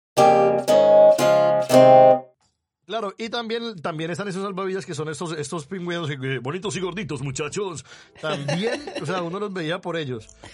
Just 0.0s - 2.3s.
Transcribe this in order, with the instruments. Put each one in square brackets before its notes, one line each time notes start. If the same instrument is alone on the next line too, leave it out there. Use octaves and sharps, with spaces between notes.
[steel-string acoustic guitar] F2 C#3 G3 A#3 G4
G#2 D#3 G#3 C#4
C#3 F3 G#3 F4
C3 D#3 G#3 C4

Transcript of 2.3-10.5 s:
Claro, y también, también están esos salvavidas que son estos, estos pingüinos bonitos y gorditos, muchachos. También, o sea, uno los veía por ellos.